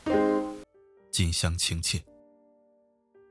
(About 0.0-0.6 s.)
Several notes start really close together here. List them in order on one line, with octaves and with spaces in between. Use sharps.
D#4 C4 G#3